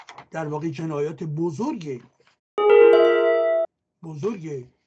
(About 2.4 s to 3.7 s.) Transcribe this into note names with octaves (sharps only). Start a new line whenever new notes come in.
G#4
A#4
F4
E5
E5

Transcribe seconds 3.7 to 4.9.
بزرگ